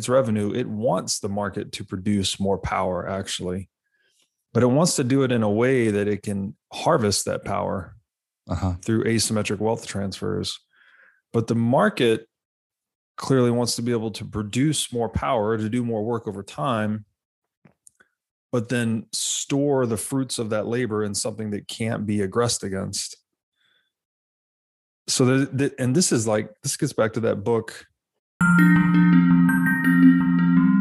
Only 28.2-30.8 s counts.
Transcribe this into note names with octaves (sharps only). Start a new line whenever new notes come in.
F3 F6
D4 A#6
F3
D4
C4
F3
F3 G6
F3 A#6
C4 A#6
C4
F3
C4
G3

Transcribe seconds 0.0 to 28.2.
its revenue, it wants the market to produce more power, actually, but it wants to do it in a way that it can harvest that power uh-huh. through asymmetric wealth transfers. But the market clearly wants to be able to produce more power to do more work over time but then store the fruits of that labor in something that can't be aggressed against so the, the, and this is like this gets back to that book